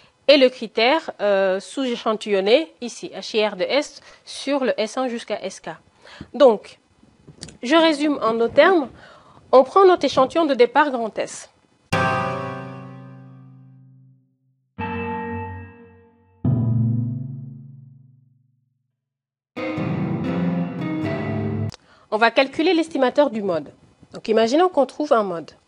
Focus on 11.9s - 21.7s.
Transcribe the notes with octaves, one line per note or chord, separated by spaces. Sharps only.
C3 F#3 B3 G4 C#5
F#2 A#3 A5
A#2 C#3 A3 B3
B3 D#4 C5
F#2 A2 C3 D#3 E3 G3
F3 G3 B3 C4
C#3 D#4
D2 G#2 A3 G4 E5